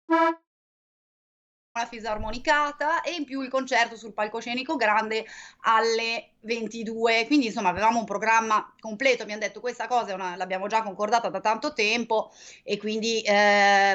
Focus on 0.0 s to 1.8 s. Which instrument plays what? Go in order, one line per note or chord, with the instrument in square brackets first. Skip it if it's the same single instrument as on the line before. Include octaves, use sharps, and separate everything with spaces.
[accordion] E4